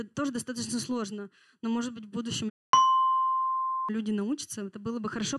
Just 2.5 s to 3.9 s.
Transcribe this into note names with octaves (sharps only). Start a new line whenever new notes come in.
C6